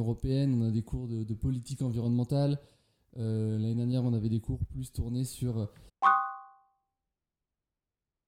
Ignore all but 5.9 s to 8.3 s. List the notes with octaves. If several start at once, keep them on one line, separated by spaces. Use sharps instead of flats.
G5 C6 C#6 D#6 F#6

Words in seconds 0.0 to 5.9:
européenne, on a des cours de, politique environnementale. Euh, l'année dernière, on avait des cours plus tournés sur